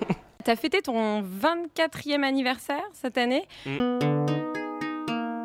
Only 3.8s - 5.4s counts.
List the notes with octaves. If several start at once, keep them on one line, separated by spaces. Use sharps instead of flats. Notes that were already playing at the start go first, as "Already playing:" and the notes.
Already playing: B3
D3
D#4
G#4
D#4
A#3